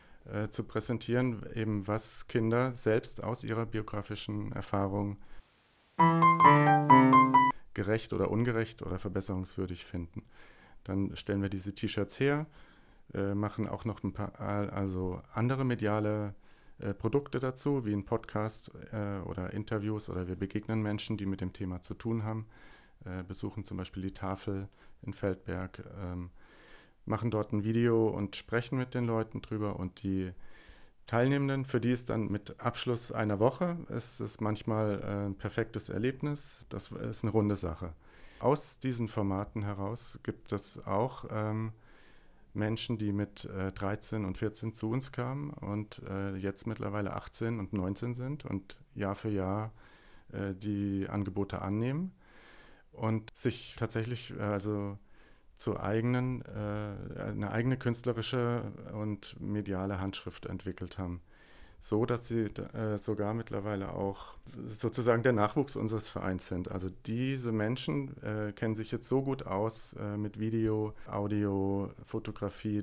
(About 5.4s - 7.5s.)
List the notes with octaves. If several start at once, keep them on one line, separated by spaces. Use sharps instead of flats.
E3 B5
C6
C6
D3 B5
G5
C3 B5
C6
B5